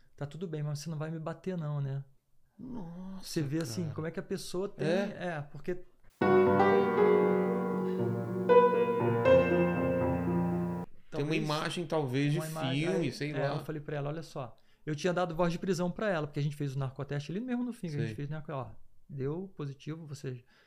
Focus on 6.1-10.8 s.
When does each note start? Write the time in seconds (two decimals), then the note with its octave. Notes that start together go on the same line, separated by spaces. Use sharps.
6.21 G2 F#4
6.46 G2
6.59 G4
6.72 A#3
6.97 F#3 G#4
7.23 F#3
7.47 A#3
7.73 F#3
7.98 A#2
8.24 F#3
8.49 A#3 B4
8.74 A#3
9.00 A#2
9.25 F2 C5
9.51 F3
9.76 F2
10.01 F2
10.27 F3
10.52 F3